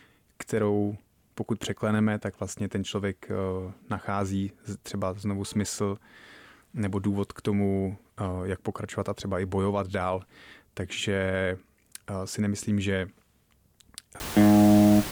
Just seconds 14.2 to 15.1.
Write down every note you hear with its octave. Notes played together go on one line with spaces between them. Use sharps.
G#2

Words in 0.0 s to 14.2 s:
kterou pokud překleneme, tak vlastně ten člověk eh, nachází třeba znovu smysl nebo důvod k tomu, eh, jak pokračovat a třeba i bojovat dál. Takže eh, si nemyslím, že